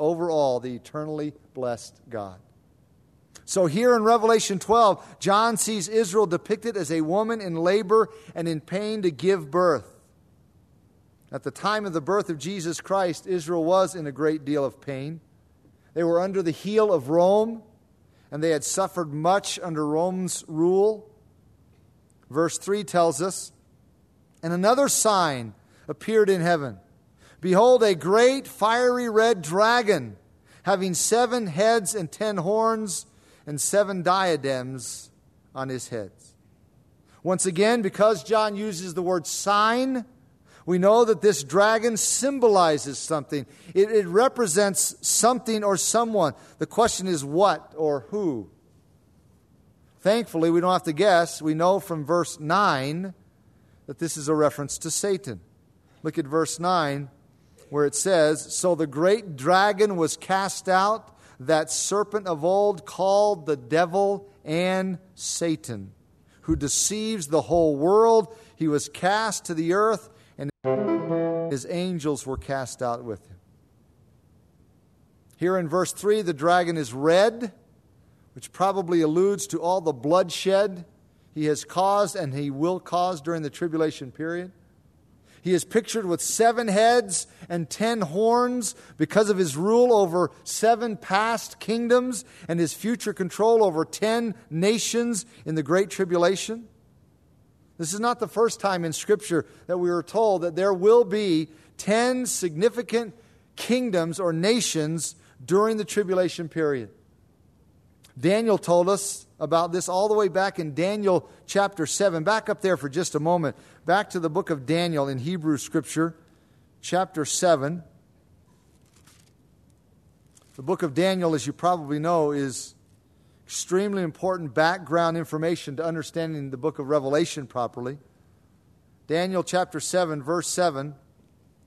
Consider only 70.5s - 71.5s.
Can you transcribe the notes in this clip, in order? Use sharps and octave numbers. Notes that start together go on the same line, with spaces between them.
C3
G#3
E4
E3
E3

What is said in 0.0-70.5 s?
over all the eternally blessed God. So here in Revelation 12, John sees Israel depicted as a woman in labor and in pain to give birth. At the time of the birth of Jesus Christ, Israel was in a great deal of pain. They were under the heel of Rome, and they had suffered much under Rome's rule. Verse 3 tells us And another sign appeared in heaven. Behold, a great fiery red dragon, having seven heads and ten horns, and seven diadems on his heads. Once again, because John uses the word sign, we know that this dragon symbolizes something. It, it, represents something or someone. The question is what or who? Thankfully, we don't have to guess. We know from verse 9 that this is a reference to Satan. Look at verse 9 where it says So the great dragon was cast out, that serpent of old called the devil and Satan, who deceives the whole world. He was cast to the earth and